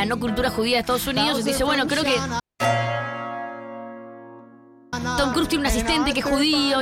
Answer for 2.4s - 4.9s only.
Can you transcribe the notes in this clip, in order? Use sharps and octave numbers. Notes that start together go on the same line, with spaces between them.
A#2 C#4 D4 F5